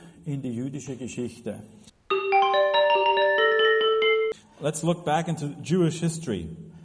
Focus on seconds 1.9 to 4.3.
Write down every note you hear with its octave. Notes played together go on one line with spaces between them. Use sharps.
G4 D#6
G5
C6
D5
D5 A#5
A#5
G4
A#5
D5 A6
A4 A#6
A6
A4
A#6
A4
A4 C7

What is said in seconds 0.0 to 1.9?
in die jüdische Geschichte.